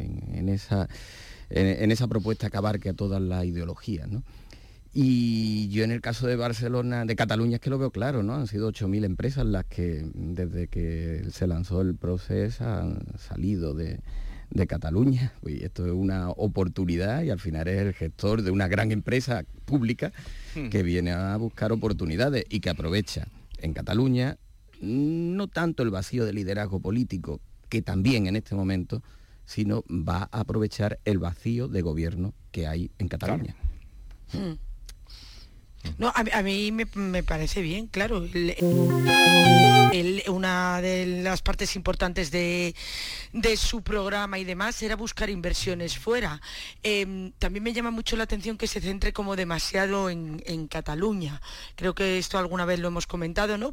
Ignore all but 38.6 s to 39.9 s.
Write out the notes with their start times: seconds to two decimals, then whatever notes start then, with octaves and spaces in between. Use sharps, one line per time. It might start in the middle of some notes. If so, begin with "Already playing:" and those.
Already playing: F3
38.72 C3
38.90 F4
39.09 C4 G#5
39.26 F3
39.45 B2 G5
39.63 G#4